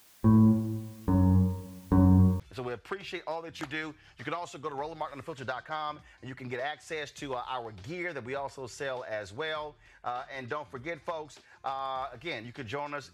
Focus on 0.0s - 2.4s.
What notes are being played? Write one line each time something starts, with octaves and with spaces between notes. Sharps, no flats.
A2
F#2
F#2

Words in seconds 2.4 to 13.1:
So we appreciate all that you do. You can also go to RolandMartinUnfiltered.com and you can get access to uh, our gear that we also sell as well. Uh, and don't forget, folks, uh, again, you can join us.